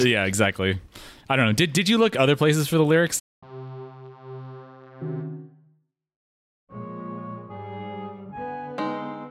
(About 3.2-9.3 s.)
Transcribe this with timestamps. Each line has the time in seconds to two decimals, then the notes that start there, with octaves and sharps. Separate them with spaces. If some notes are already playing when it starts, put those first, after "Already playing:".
3.43 C3
5.01 D#3 C#4 F#4
6.71 A#2 F3 G#3 C#5
7.49 G#2 G3 G#4
8.32 D3 B3 G#5
8.78 G#3 C4 D#4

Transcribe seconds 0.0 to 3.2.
Yeah, exactly. I don't know. Did did you look other places for the lyrics?